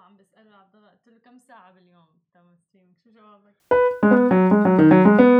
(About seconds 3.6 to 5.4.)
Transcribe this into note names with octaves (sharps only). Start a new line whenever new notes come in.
B4
G#3
B3
F#3
G#3
F#3
D#3
F#3
G#3
B3